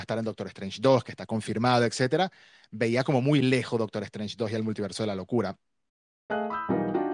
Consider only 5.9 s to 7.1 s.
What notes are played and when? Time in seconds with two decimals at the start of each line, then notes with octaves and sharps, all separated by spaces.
6.30 A3 G#4 D#5 F5 F#6
6.50 B5 D#6 E6 G6
6.68 B1 E3 G3 D#4 F4 A#4
6.94 D4 D#4 F4 F#4 G5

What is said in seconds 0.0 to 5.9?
a estar en Doctor Strange 2, que está confirmado, etcétera, veía como muy lejos Doctor Strange 2 y el multiverso de la locura.